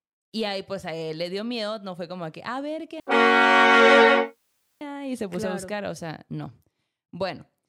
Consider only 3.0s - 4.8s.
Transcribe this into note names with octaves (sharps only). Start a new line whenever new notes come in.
A#3 C#4 F#4